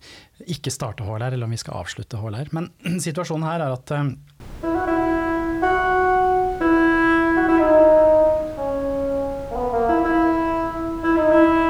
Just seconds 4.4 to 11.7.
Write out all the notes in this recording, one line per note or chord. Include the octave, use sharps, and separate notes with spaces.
E4
F#4
E4
F#4
E4
F#4
E4
D#4
C#4
A#3
B3
A#3
E4
E4
E4
D#4
E4